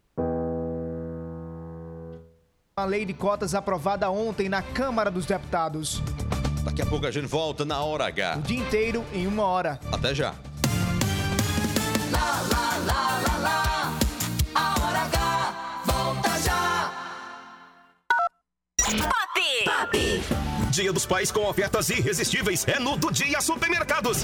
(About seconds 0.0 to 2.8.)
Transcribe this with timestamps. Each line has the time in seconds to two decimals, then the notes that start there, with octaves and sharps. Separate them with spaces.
0.18 E2 E3 D#5 G5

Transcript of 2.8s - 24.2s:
a lei de cotas aprovada ontem na Câmara dos Deputados. Daqui a pouco a gente volta na Hora H. O dia inteiro em uma hora. Até já. Lá, lá, lá, lá, lá. A hora H volta já. Pop! Dia dos Pais com ofertas irresistíveis é no do Dia Supermercados.